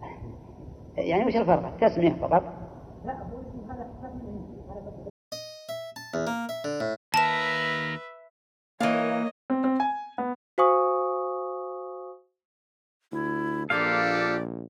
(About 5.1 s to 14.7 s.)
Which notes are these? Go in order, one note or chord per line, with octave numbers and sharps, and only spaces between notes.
D#5
E5
A5
E2
A#3
E5
D3
A2
D#2 A#4 B4 E5 A5 E7
E3 A#3 C#5 D#5 F5
C4
C4
G#5
B3
F#4 C5 F5 G#5 C#6 D#6
D2 E4
A#1 A#3 D4 F4 G4 A4 D5 F5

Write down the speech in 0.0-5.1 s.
يعني وش الفرق؟ التسمية فقط؟ لا هو هذا